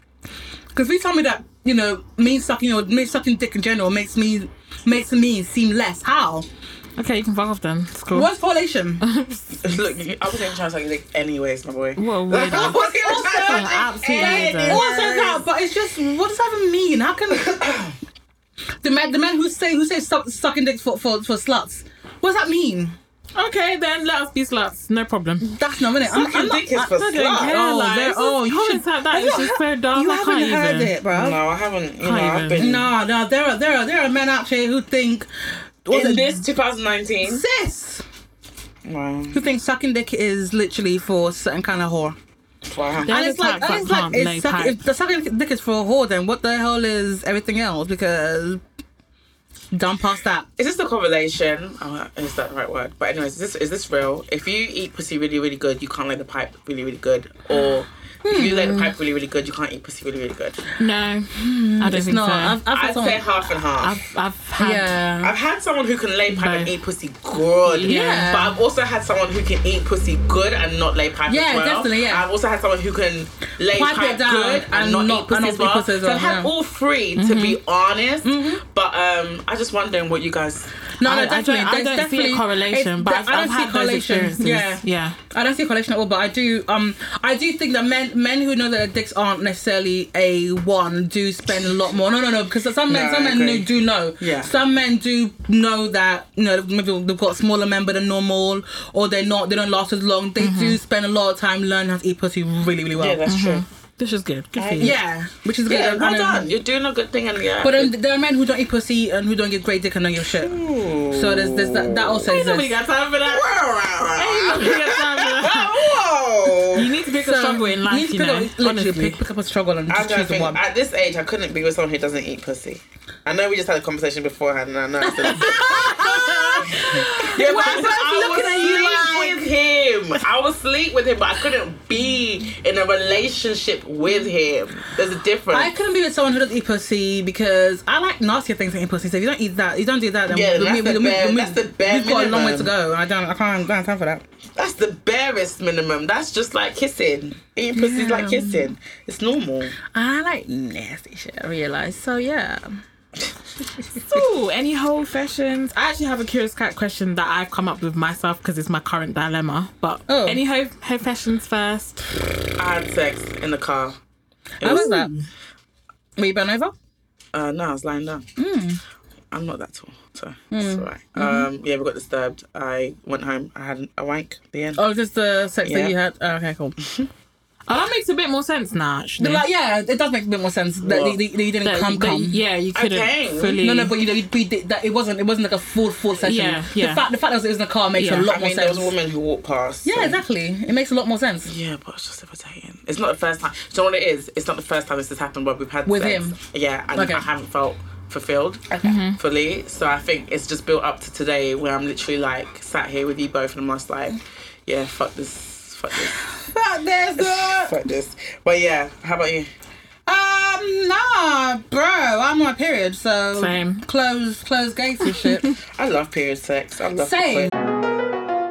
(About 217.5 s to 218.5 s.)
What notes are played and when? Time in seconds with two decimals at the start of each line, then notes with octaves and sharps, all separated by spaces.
217.52 B2 G#3 B3 F#4
217.67 G#4
217.83 A#4
217.99 B4
218.13 F#4
218.28 F4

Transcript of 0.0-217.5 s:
Because if you tell me that, you know, me sucking or me sucking dick in general makes me makes me seem less. How? Okay, you can fuck off then. It's cool. What's correlation? Look, I wasn't even trying to suck your dick anyways, my boy. What a Like, I weirdo. wasn't even trying to suck Absolute your weirdo. also that, but it's just what does that even mean? How can the men the men who say who say suck, sucking dicks for, for for sluts? What does that mean? Okay, then let us be sluts. No problem. That's not it. Sucking dick is for I don't care. sluts. Oh, like, there- this oh, you comments should- like that Have is you just so dumb. You I haven't can't heard even. it, bro. No, I haven't. You know, Can't I've even. been. No, no, there are there are there are men out here who think was In it this 2019. sis Wow. who thinks sucking dick is literally for certain kind of whore. Wow. And it's like, and it's like, it's suck, if the sucking dick is for a whore, then what the hell is everything else? Because done past that. Is this the correlation? Oh, is that the right word? But anyways, is this is this real? If you eat pussy really really good, you can't lay the pipe really really good, or If you lay the pipe really, really good, you can't eat pussy really, really good. No, I don't It's think not. so. I've, I've had I'd someone. say half and half. I've, I've had. yeah. I've had someone who can lay pipe and Both. eat pussy good. Yeah. But I've also had someone who can eat pussy good and not lay pipe Yeah, as well. definitely, yeah. I've also had someone who can lay Pipe pipe, down good and, and not, not- eat pussy and not as eat well. pussy as so I've well, had yeah. all 3 to be honest. But um, I just wondering what you guys. no, no, I, I definitely. don't, I there's don't definitely see a correlation, it's- but I I've, don't I've see had those correlation. experiences. Yeah. yeah. I don't see a correlation at all, but I do. Um, I do think that men, men who know that their dicks aren't necessarily a one, do spend a lot more. No, no, no, because some men, No, some men agree. do know. Yeah. Some men do know that you know maybe they've got smaller member than normal, or they're not. They don't last as long. They do spend a lot of time learning how to eat pussy really, really well. Yeah, that's true. This is good. Good for you. Yeah, which is good. Yeah, And- well done. You're doing a good thing, and yeah. But um, there are men who don't eat pussy and who don't get great dick and don't give a shit. So there's, there's that, that also Ain't nobody exists. got time for that. Ain't nobody got time for that. Whoa! You need to pick a struggle in you life, need to pick know. up, literally honestly. pick, pick up a struggle and I just choose think one. at this age I couldn't be with someone who doesn't eat pussy. I know we just had a conversation beforehand, and I know. Still- yeah, but I, I looking was at you sleep with him. I was sleep with him, but I couldn't be in a relationship with him. There's a difference. I couldn't be with someone who doesn't eat pussy because I like nastier things than eating pussy. So if you don't eat that, you don't do that, then Yeah, we, that's we, the we, bare- that's the bare we've got a long way to go. and I don't, I can't, I don't have time for that. That's the barest minimum. That's just like kissing. Eating pussy is like kissing. It's normal. I like nasty shit. I realize. So yeah. Ooh, any whole fashions? I actually have a curious cat question that I've come up with myself because it's my current dilemma. But Oh. any whole, whole fashions first? I had sex in the car. It How was was- that? Were you bent over? Uh, no, I was lying down. Hmm. I'm not that tall, so it's alright. Um, yeah, we got disturbed. I went home. I had a wank. The end. Oh, just the sex Yeah. that you had. Oh, okay, cool. Oh, that makes a bit more sense now, actually. Like, yeah, it does make a bit more sense that What? you, that you didn't That- come that- come. yeah, you couldn't came. fully. No, no, but you know, you, we did, that it wasn't. It wasn't like a full, full session. Yeah, yeah. The fact, the fact that it was in the car makes Yeah. a lot I more mean, there sense. was a woman who walked past. yeah, so- exactly. It makes a lot more sense. Yeah, but it's just irritating. It's not the first time. Do you know what it is? It's not the first time this has happened where we've had With sex. him? Yeah, and Okay. I haven't felt fulfilled Okay. Mm-hmm. fully. So I think it's just built up to today where I'm literally like sat here with you both and I'm just like, yeah, fuck this, fuck this, Fuck this, dude. fuck this. But yeah, how about you? Um, nah, bro. I'm on my period, so Same. close, close gates and shit. I love period sex. I love Same.